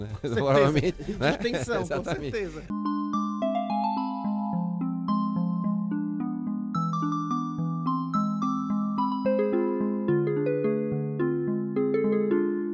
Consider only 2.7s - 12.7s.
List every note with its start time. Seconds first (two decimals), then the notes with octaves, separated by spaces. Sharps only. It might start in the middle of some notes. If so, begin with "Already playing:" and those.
Already playing: G#3 D4 C6
2.85 D4 C6
3.13 G#3 D6
3.42 C4 E5
3.55 F5
3.70 G#3 G#5
3.84 A5
3.97 C4 B5
4.24 G#3
4.53 F3
4.81 C4
5.08 G#3 C6
5.36 F3
5.64 G#3
5.91 D4
6.20 B3
6.47 G#3
6.75 E3 E6
6.93 D6
7.02 D4
7.12 D6
7.31 B3 D6
7.58 E3
7.86 C4 C6
8.14 G#3 E6
8.42 C4 D6
8.70 G#3
8.98 C4 B5
9.12 B5
9.25 G#3 C5
9.39 G#4
9.53 C4 F4
9.81 G#3
10.08 D3 F4
10.27 G#4
10.36 D4
10.46 B4
10.64 A3 G#4
10.92 D3
11.20 C4 F4
11.48 G#3
11.76 C4 G#4
11.94 A4
12.04 G#3
12.12 G#4
12.31 D4 F4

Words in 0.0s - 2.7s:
né? Provavelmente. né? Extensão, com certeza.